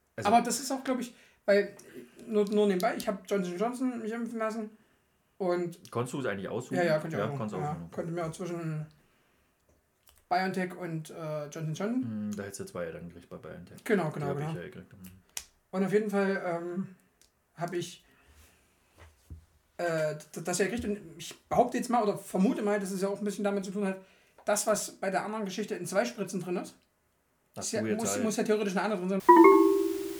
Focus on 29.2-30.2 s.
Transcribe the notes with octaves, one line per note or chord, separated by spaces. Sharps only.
F4
E4
G4
D#4